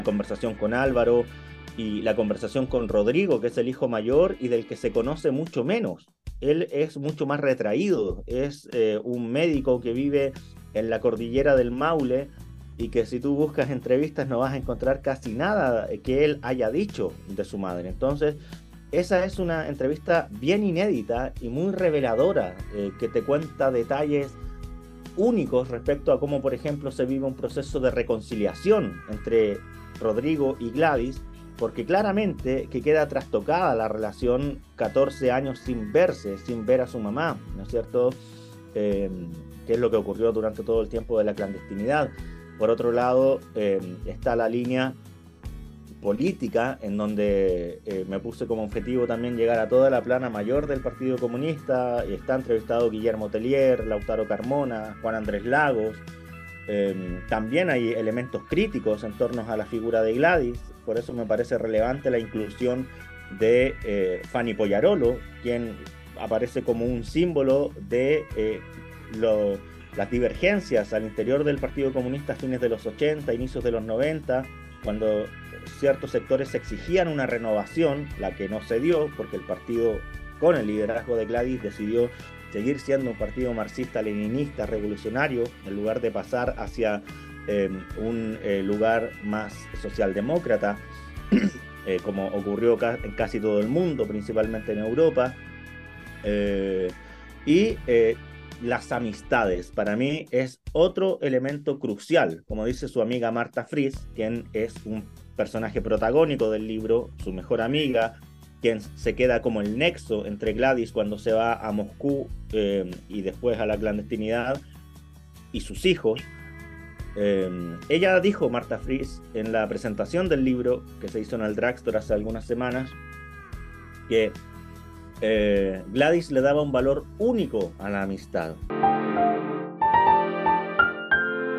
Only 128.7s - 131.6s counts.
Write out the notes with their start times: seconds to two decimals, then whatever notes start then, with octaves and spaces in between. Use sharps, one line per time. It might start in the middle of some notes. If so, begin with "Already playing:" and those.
Already playing: D3 F3 A3 D#4 G4
128.83 G5
129.16 F5
129.81 F3 A3 D#4 G4 D5 A5
129.94 A#5
130.07 A5
130.46 A5
130.79 F6
131.11 D3 A3 C4 F4 A4 G6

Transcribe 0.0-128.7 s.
conversación con Álvaro y la conversación con Rodrigo, que es el hijo mayor y del que se conoce mucho menos. Él es mucho más retraído, es eh, un médico que vive en la cordillera del Maule, y que si tú buscas entrevistas no vas a encontrar casi nada que él haya dicho de su madre. Entonces, esa es una entrevista bien inédita y muy reveladora, eh, que te cuenta detalles únicos respecto a cómo, por ejemplo, se vive un proceso de reconciliación entre Rodrigo y Gladys, porque claramente que queda trastocada la relación 14 años sin verse, sin ver a su mamá, ¿no es cierto? Eh, que es lo que ocurrió durante todo el tiempo de la clandestinidad. Por otro lado, eh, está la línea política, en donde eh, me puse como objetivo también llegar a toda la plana mayor del Partido Comunista, y está entrevistado Guillermo Tellier, Lautaro Carmona, Juan Andrés Lagos. Em, también hay elementos críticos en torno a la figura de Gladys, por eso me parece relevante la inclusión de eh, Fanny Poyarolo, quien aparece como un símbolo de eh, las divergencias al interior del Partido Comunista a fines de los 80, inicios de los 90, cuando ciertos sectores exigían una renovación, la que no se dio, porque el partido con el liderazgo de Gladys decidió seguir siendo un partido marxista-leninista revolucionario, en lugar de pasar hacia eh, un eh, lugar más socialdemócrata, eh, como ocurrió en casi todo el mundo, principalmente en Europa. y las amistades, para mí, es otro elemento crucial, como dice su amiga Marta Fries, quien es un personaje protagónico del libro, su mejor amiga, quien se queda como el nexo entre Gladys cuando se va a Moscú eh, y después a la clandestinidad, y sus hijos. Eh, ella dijo, Marta Fries, en la presentación del libro que se hizo en el Dragstore hace algunas semanas, que eh, Gladys le daba un valor único a la amistad.